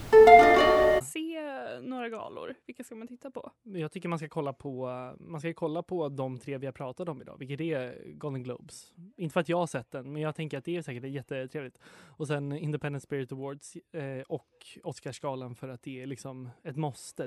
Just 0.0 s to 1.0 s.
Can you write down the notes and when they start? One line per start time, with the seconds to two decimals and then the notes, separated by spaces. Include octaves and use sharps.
0.13 A4
0.27 F5
0.39 D4 F4 D#5
0.56 F#4 D5 D#5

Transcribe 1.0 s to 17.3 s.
se några galor, vilka ska man titta på? Jag tycker man ska kolla på man ska kolla på de tre vi har pratat om idag, vilket är Golden Globes. Inte för att jag har sett den, men jag tänker att det är säkert jättetrevligt. Och sen Independent Spirit Awards eh, och Oscarsgalan för att det är liksom ett måste.